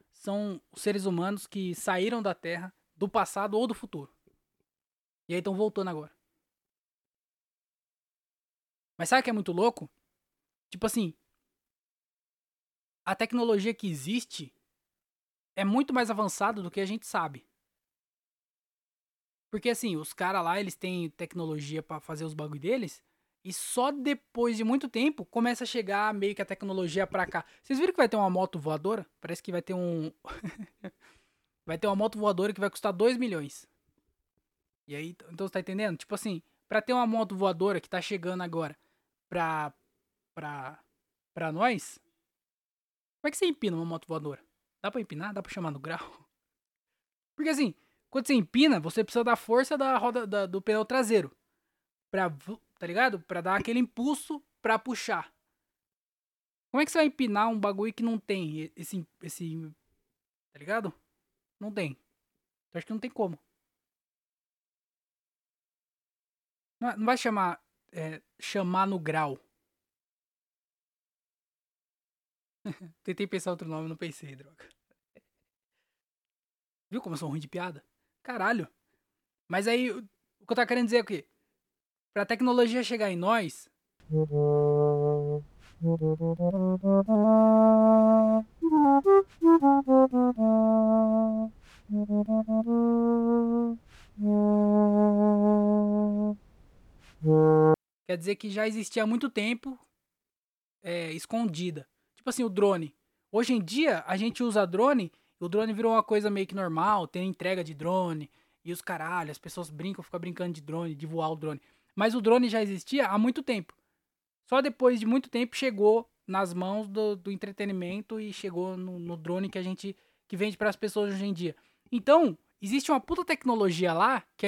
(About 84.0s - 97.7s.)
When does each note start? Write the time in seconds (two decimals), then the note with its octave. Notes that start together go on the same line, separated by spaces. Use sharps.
84.10 D#3
84.30 D3
85.81 E3
86.00 D#3
86.19 E3
86.38 F3
86.52 G3
86.57 F#3
86.82 G3
87.07 A3
87.15 G#3
87.24 A3
88.62 E4
88.70 D#4
88.77 D4
88.85 C#4
89.05 G4
89.42 E4
89.62 C#4
89.87 C4
90.12 B3
90.37 A3
91.90 G#3
92.08 G#3
92.27 A3
92.47 A3
92.65 A#3
94.18 G#3
97.22 D#3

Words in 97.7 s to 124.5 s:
quer dizer que já existia há muito tempo é, escondida. Tipo assim, o drone. Hoje em dia, a gente usa drone, o drone virou uma coisa meio que normal, tem entrega de drone, e os caralho, as pessoas brincam, ficam brincando de drone, de voar o drone. Mas o drone já existia há muito tempo. Só depois de muito tempo chegou nas mãos do, do entretenimento e chegou no, no drone que a gente que vende para as pessoas hoje em dia. Então, existe uma puta tecnologia lá que